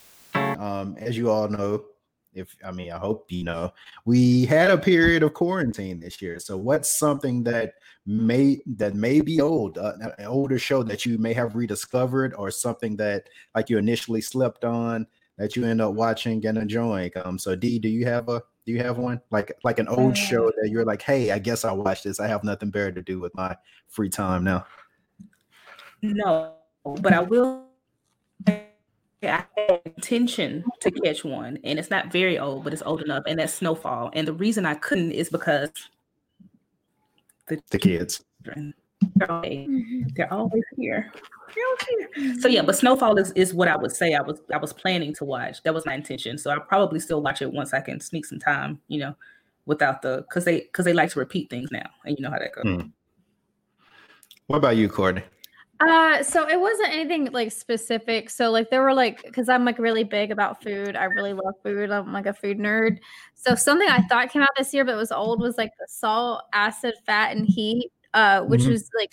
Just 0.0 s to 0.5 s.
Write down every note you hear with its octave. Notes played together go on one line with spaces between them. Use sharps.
C#3 F#3 A3 E4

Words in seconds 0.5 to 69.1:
um, as you all know, if I mean I hope you know, we had a period of quarantine this year. So what's something that may that may be old, uh, an older show that you may have rediscovered, or something that like you initially slept on that you end up watching and enjoying? Um, so D, do you have a do you have one like like an old Uh, show that you're like, hey, I guess I'll watch this. I have nothing better to do with my free time now. No, but I will. I had intention to catch one, and it's not very old, but it's old enough, and that's Snowfall. And the reason I couldn't is because the The kids. children, they're always, Mhm. they're always here. They're always here. So yeah, but Snowfall is, is what I would say I was I was planning to watch. That was my intention. So I'll probably still watch it once I can sneak some time, you know, without the because they because they like to repeat things now, and you know how that goes. Hmm. What about you, Courtney? Uh, so it wasn't anything like specific. So like there were like because I'm like really big about food. I really love food. I'm like a food nerd. So something I thought came out this year but was old was like the salt, acid, fat, and heat. Uh, which Mhm. was like